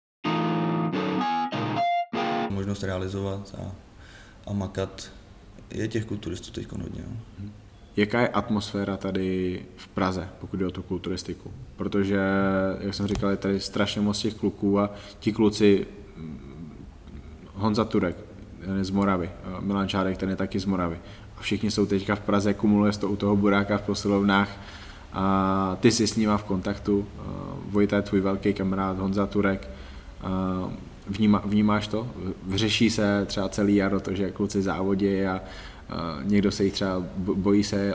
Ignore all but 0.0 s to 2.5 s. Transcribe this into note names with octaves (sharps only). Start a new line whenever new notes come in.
E3 A3 D#4 F4
F#3 C#4 D#4 A4
B3 G#5
A#2 C#3 G#3 D#4 D#5
F5
A#3 F4 G#4 F5 G5